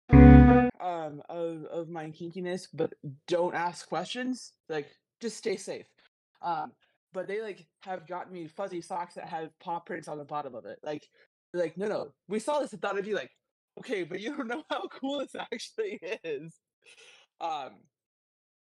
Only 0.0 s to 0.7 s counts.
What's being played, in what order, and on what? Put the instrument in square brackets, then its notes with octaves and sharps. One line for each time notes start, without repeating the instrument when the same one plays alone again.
[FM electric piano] C#2 C#3 [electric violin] B3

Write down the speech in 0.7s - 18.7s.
um, of of my kinkiness, but don't ask questions, like just stay safe. Um, but they like have gotten me fuzzy socks that have paw prints on the bottom of it. Like, like no, no, we saw this and thought it'd be like, okay, but you don't know how cool this actually is. Um,